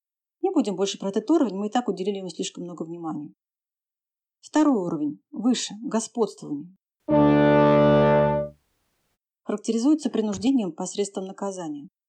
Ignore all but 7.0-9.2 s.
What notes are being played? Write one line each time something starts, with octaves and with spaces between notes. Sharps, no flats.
D2 D4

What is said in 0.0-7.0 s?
Не будем больше про этот уровень, мы и так уделили ему слишком много внимания. Второй уровень, выше, господствование,